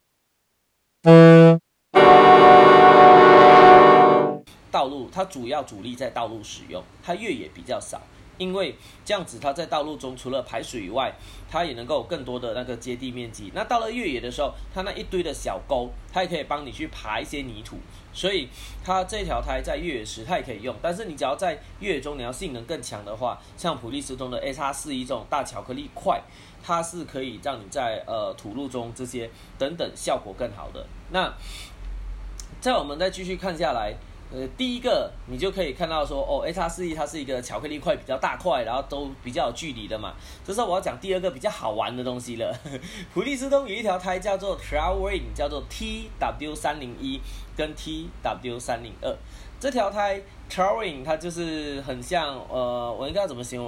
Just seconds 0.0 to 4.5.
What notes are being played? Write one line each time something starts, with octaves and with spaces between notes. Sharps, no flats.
E3
B2 D3 D#3 G3 F#4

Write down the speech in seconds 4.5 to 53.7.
道路，它主要主力在道路使用，它越野比较少。因为这样子，它在道路中除了排水以外，它也能够有更多的那个接地面积。那到了越野的时候，它那一堆的小沟，它也可以帮你去爬一些泥土。所以它这条胎在越野时它也可以用。但是你只要在越野中你要性能更强的话，像普利司通的 A 叉四一这种大巧克力块，它是可以让你在呃土路中这些等等效果更好的。那在我们再继续看下来。呃，第一个你就可以看到说，哦，H R 四 E 它是一个巧克力块比较大块，然后都比较有距离的嘛。这时候我要讲第二个比较好玩的东西了。普利司通有一条胎叫做 Trailwing，叫做 T W 三零一 跟 T W 三零二。这条胎 Trailwing 它就是很像，呃，我应该要怎么形容？